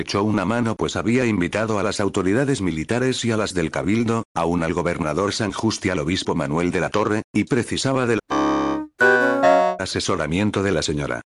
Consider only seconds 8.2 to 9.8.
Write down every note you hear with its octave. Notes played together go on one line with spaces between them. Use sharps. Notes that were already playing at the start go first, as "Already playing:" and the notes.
C#2 D#4
B2 G4 F#6
C#4
F#3 D#5 F5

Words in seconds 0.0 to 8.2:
echó una mano pues había invitado a las autoridades militares y a las del cabildo, aún al gobernador San Justo y al obispo Manuel de la Torre, y precisaba del